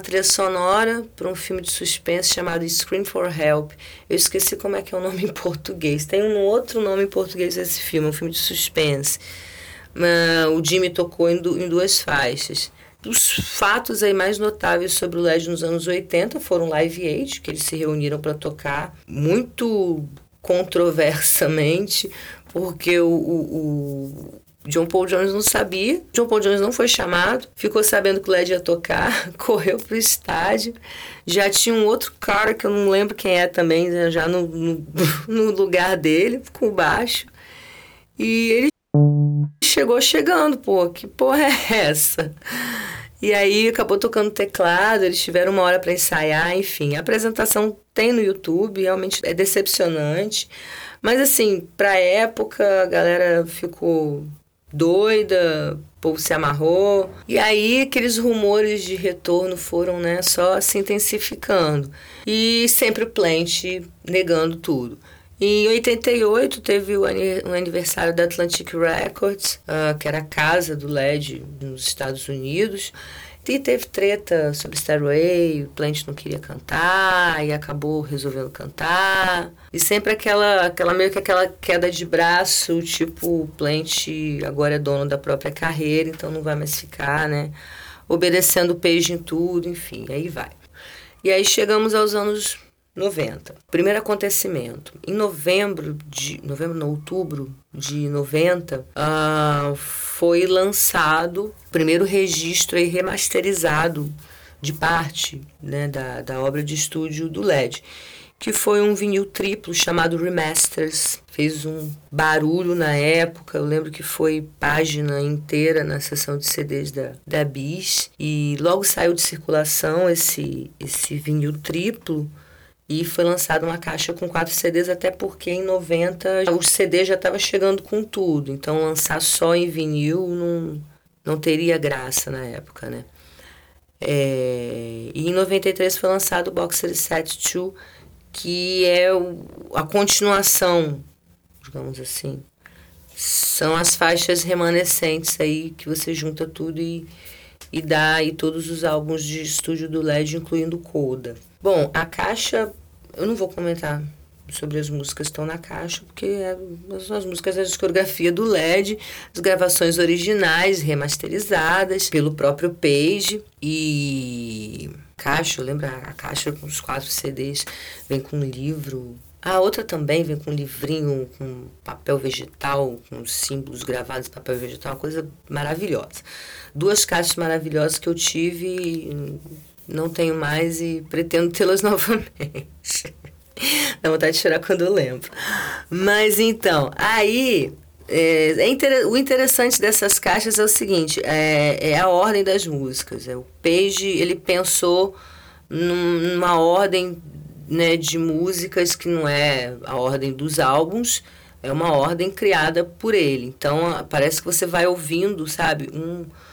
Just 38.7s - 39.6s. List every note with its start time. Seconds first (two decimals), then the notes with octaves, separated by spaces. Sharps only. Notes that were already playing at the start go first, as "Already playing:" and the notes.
38.94 D3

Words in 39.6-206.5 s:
chegou chegando, pô, que porra é essa? E aí acabou tocando teclado, eles tiveram uma hora para ensaiar, enfim. A apresentação tem no YouTube, realmente é decepcionante. Mas assim, pra época a galera ficou doida, o povo se amarrou. E aí aqueles rumores de retorno foram, né, só se intensificando. E sempre o Plant negando tudo. Em 88 teve o aniversário da Atlantic Records, uh, que era a casa do LED nos Estados Unidos. E teve treta sobre Starway, o Plant não queria cantar e acabou resolvendo cantar. E sempre aquela, aquela meio que aquela queda de braço, tipo, o Plant agora é dono da própria carreira, então não vai mais ficar, né? Obedecendo o Page em tudo, enfim, aí vai. E aí chegamos aos anos 90. Primeiro acontecimento. Em novembro de. Novembro, não, outubro de 90, uh, ah, foi lançado o primeiro registro aí remasterizado de parte né, da, da obra de estúdio do LED, que foi um vinil triplo chamado Remasters. Fez um barulho na época, eu lembro que foi página inteira na seção de CDs da, da Bis, e logo saiu de circulação esse, esse vinil triplo e foi lançada uma caixa com quatro CDs, até porque em 90 o CD já estava chegando com tudo. Então lançar só em vinil não, não teria graça na época, né? É, e em 93 foi lançado o Boxer Set 2, que é o, a continuação, digamos assim. São as faixas remanescentes aí que você junta tudo e, e dá aí todos os álbuns de estúdio do LED, incluindo Coda. Bom, a caixa, eu não vou comentar sobre as músicas que estão na caixa, porque é, são as músicas da discografia do LED, as gravações originais, remasterizadas pelo próprio Page. E caixa, lembra a caixa com os quatro CDs, vem com um livro. A outra também vem com um livrinho com papel vegetal, com símbolos gravados em papel vegetal, uma coisa maravilhosa. Duas caixas maravilhosas que eu tive não tenho mais e pretendo tê-las novamente. Dá vontade de chorar quando eu lembro. Mas então, aí é, é inter... o interessante dessas caixas é o seguinte, é, é a ordem das músicas. É, o Page, ele pensou numa ordem né, de músicas que não é a ordem dos álbuns, é uma ordem criada por ele. Então, parece que você vai ouvindo, sabe, um